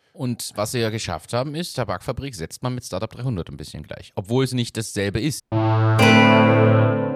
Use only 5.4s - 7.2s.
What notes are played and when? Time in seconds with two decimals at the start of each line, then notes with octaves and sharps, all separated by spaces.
5.52 A2
5.99 D3 A3 C4 B4